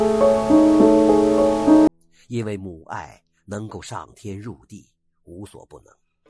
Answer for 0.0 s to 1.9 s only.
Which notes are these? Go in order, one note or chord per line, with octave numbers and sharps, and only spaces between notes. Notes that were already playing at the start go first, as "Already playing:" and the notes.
Already playing: A3 G#4
C#5
D#4
A3
G#4
C#5
D#4